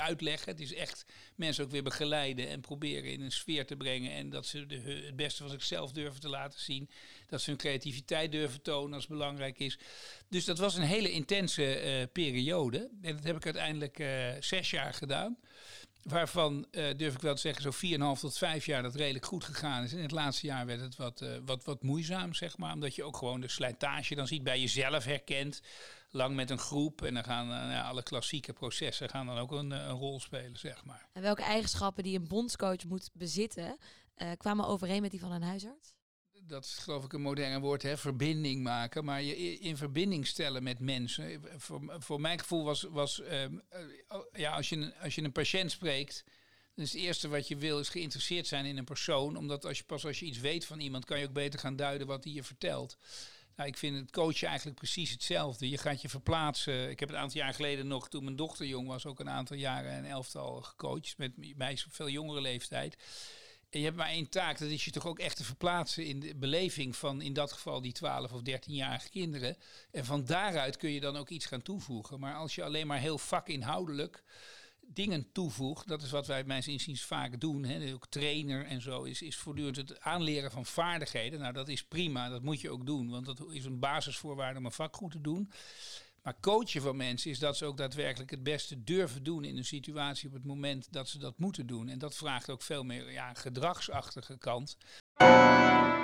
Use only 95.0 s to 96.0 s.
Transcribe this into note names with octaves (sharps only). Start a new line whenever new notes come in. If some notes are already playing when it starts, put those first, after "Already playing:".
D#2 B2 F3 F#3 D4 E4 F#5